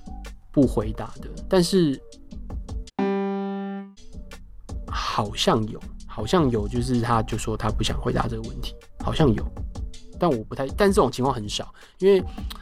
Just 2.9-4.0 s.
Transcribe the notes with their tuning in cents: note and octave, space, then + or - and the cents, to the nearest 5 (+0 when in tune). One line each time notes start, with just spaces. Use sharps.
G3 +5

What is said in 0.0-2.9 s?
不回答的。但是